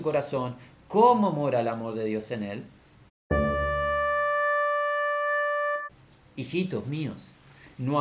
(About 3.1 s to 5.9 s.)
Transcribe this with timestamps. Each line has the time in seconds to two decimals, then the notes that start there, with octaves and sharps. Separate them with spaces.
3.31 D2 D5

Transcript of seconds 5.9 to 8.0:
Hijitos míos, no